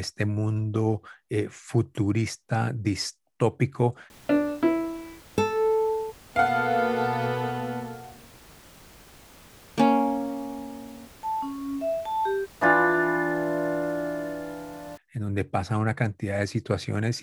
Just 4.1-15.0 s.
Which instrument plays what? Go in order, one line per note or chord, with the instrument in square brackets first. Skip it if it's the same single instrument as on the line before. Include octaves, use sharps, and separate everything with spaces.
[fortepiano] D4
E4
[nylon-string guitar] A4
[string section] B2 A#3 A4 [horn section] B3 [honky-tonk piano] F5 F#5
[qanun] A#3 C#4
[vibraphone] A5
C#4
E5
A5
G4
[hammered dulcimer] E3 D4 F4